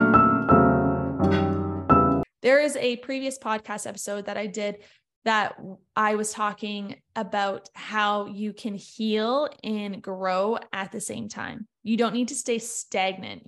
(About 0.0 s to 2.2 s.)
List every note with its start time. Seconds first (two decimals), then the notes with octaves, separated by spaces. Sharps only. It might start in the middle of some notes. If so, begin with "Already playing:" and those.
Already playing: A#2 F#3 A3 D4 F6
0.14 E6
0.49 E2 C#3 F#3 A3 C4 E6
1.19 F#2 D#3 G3
1.89 E2 C#3 E3 G3 B3 E6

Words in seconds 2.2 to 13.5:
There is a previous podcast episode that I did that I was talking about how you can heal and grow at the same time. You don't need to stay stagnant.